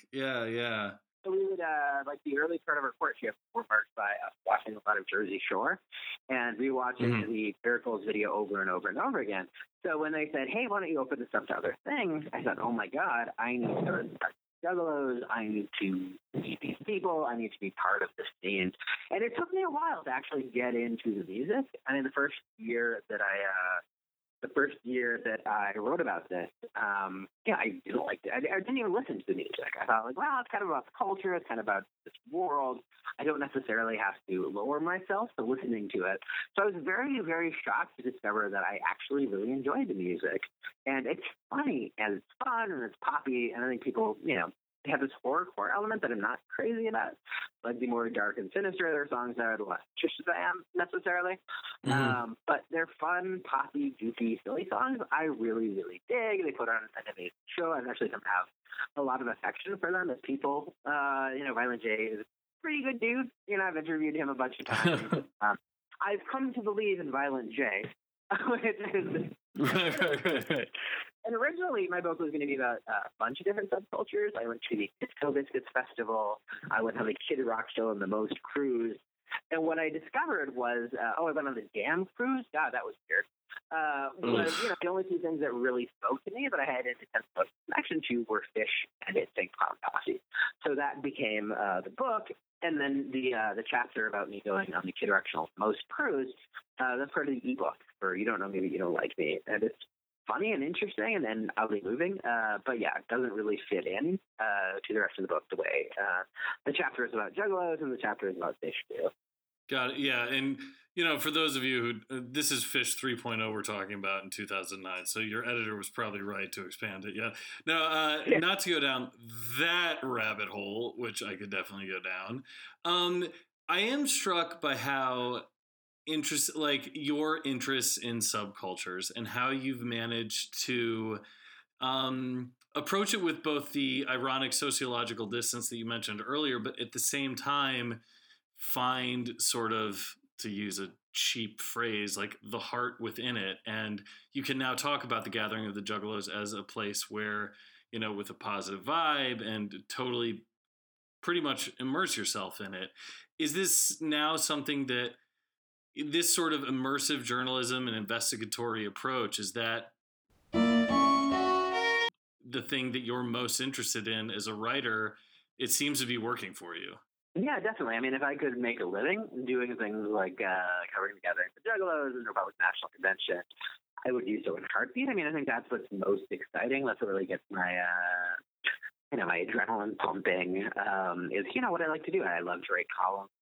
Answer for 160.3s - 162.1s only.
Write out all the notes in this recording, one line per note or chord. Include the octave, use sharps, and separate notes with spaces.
A#3 E4 D5
C#4 E5 C#6
F#4 E5
A#4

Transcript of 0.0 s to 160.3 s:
Yeah, yeah. So we would uh, like the early part of our courtship were marked by us watching a lot of Jersey Shore and rewatching Mhm. the Miracles video over and over and over again. So when they said, "Hey, why don't you open this up to other things?" I thought, "Oh my God, I need to respect Juggalos. I need to meet these people. I need to be part of the scene." And it took me a while to actually get into the music. I mean, the first year that I uh, the first year that I wrote about this, um, yeah, I didn't like it. I, I didn't even listen to the music. I thought, like, well, it's kind of about the culture. It's kind of about this world. I don't necessarily have to lower myself to listening to it. So I was very, very shocked to discover that I actually really enjoyed the music. And it's funny and it's fun and it's poppy. And I think people, you know, they have this horrorcore element that I'm not crazy about. Like the more dark and sinister their songs are, the less interested I am necessarily. Mhm. Um, but they're fun, poppy, goofy, silly songs. I really, really dig. They put on an amazing show. I've actually come have a lot of affection for them as people. Uh, you know, Violent J is a pretty good dude. You know, I've interviewed him a bunch of times. um, I've come to believe in Violent J, which is right, right, right, right. And originally, my book was going to be about a bunch of different subcultures. I went to the Disco Biscuits Festival. I went on the Kid Rock show and the Most cruise. And what I discovered was, uh, oh, I went on the Damn cruise. God, that was weird. Uh, was you know the only two things that really spoke to me that I had an intense connection to were Phish and Insane Clown Posse. So that became uh, the book. And then the uh, the chapter about me going on the Kid Rock show Most cruise. Uh, that's part of the ebook for you don't know me, but you don't like me, and it's funny and interesting and then oddly moving. Uh, but yeah, it doesn't really fit in uh, to the rest of the book the way uh, the chapter is about juggalos and the chapter is about Phish too. Got it. Yeah, and you know, for those of you who uh, this is Phish 3.0 we're talking about in 2009, so your editor was probably right to expand it. Yeah. Now, uh, Yeah. not to go down that rabbit hole, which I could definitely go down. Um, I am struck by how interest, like your interests in subcultures, and how you've managed to um, approach it with both the ironic sociological distance that you mentioned earlier, but at the same time find sort of to use a cheap phrase like the heart within it. And you can now talk about the gathering of the juggalos as a place where you know with a positive vibe and totally pretty much immerse yourself in it. Is this now something that this sort of immersive journalism and investigatory approach is that